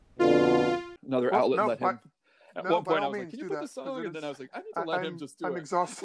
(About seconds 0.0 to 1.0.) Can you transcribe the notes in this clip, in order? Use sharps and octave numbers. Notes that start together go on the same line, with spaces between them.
F2 B2 D3 F4